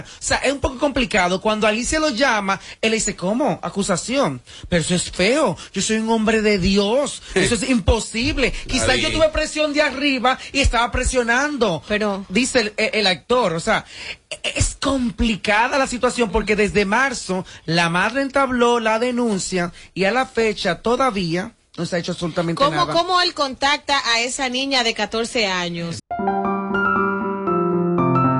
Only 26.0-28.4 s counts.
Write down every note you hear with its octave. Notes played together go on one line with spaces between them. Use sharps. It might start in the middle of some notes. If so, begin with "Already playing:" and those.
F5
G3
G5
G3 D6
G3 F6
E6
G3 D6
G3
F3 E6
F3
C3 D6
E6
C3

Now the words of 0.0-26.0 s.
O sea, es un poco complicado. Cuando Alicia lo llama, él le dice, ¿cómo? Acusación. Pero eso es feo. Yo soy un hombre de Dios. Eso es imposible. Quizás yo tuve presión de arriba y estaba presionando. Pero. Dice el, el- el actor. O sea, es complicada la situación porque desde marzo la madre entabló la denuncia y a la fecha todavía no se ha hecho absolutamente ¿Cómo, nada. ¿Cómo él contacta a esa niña de 14 años?